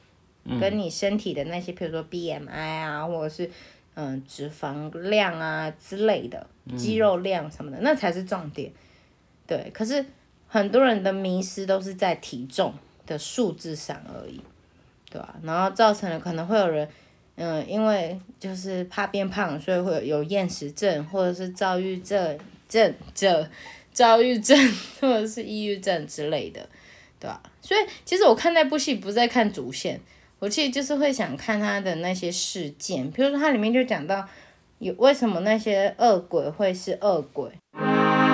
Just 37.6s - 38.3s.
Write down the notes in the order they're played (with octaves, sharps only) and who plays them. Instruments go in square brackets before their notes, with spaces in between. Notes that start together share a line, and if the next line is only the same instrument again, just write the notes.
[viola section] D#3 G#3 C4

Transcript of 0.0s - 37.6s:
跟你身体的那些，比如说 BMI 啊，或者是 嗯脂肪量啊之类的，肌肉量什么的，那才是重点。对，可是很多人的迷失都是在体重的数字上而已，对吧、然后造成了可能会有人，嗯，因为就是怕变胖，所以会有有厌食症，或者是躁郁症、症症、躁郁症，或者是抑郁症之类的，对吧、所以其实我看那部戏不是在看主线，我其实就是会想看他的那些事件，比如说它里面就讲到。有为什么那些恶鬼会是恶鬼？